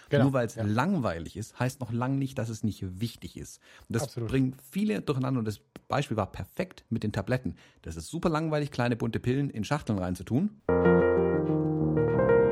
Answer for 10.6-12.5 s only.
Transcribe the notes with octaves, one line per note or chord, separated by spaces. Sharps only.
F2 A#4
F3 A#4
F3 A#4
F3 G4
D#3
D#3
D#3
D#2
A#2 A#4
A#4
C2
C5
A#4